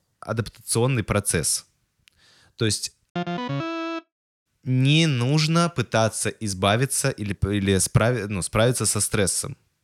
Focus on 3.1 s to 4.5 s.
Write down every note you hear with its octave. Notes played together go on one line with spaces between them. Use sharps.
F3
F3
B3
C#3
E4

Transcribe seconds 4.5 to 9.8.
не нужно пытаться избавиться или, или справи- ну, справиться со стрессом.